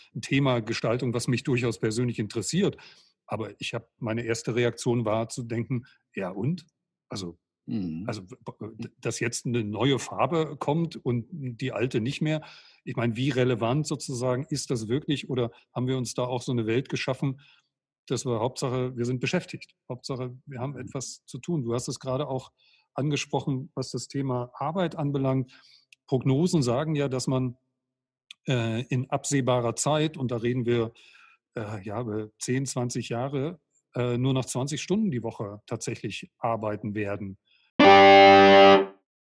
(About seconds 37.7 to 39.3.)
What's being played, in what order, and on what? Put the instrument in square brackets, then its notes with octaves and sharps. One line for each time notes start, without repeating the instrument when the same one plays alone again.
[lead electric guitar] D4 G4